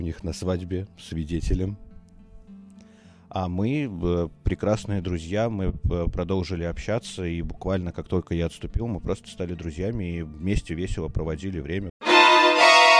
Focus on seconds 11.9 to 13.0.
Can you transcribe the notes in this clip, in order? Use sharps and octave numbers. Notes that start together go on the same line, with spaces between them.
D#4 F4 B4 D#5 A5
B4 E5 F5 A#5 C#6 D#6